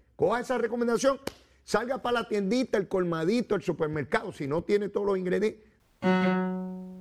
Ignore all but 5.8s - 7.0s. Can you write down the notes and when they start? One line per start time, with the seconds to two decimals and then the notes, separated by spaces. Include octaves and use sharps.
6.03 F#3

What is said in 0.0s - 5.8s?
Coja esa recomendación. Salga para la tiendita, el colmadito, el supermercado. Si no tiene todos los ingredientes.